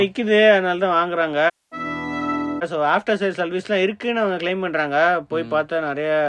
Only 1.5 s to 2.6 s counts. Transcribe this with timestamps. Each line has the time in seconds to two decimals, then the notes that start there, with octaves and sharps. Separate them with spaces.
1.73 E2 B2 B3 D4 E5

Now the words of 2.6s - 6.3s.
ஸோ ஆஃப்டர் சேல் சர்வீஸ்லாம் இருக்குன்னு அவங்க கிளைம் பண்றாங்க. போய் பார்த்தா நிறைய